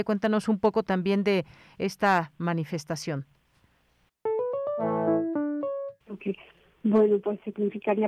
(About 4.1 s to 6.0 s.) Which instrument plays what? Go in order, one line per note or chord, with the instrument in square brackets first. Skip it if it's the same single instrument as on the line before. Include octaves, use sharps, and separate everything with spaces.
[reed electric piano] A4
B4
C#5
D5
[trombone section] A2 E3 A3
[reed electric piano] E4
D4
C#5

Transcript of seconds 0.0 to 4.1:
y cuéntanos un poco también de esta manifestación?